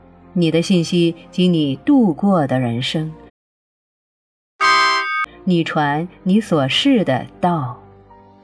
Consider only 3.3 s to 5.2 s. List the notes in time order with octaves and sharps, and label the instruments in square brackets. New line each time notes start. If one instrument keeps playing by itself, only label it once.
[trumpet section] E4 G4 C6 [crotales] D#6 G6 C#7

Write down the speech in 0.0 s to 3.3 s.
你的信息及你度过的人生，